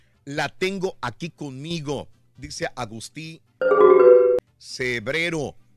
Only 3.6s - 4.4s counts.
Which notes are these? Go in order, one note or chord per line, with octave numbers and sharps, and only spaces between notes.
C5
G#4
F#4
G4
B4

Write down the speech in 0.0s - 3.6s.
La tengo aquí conmigo, dice Agustín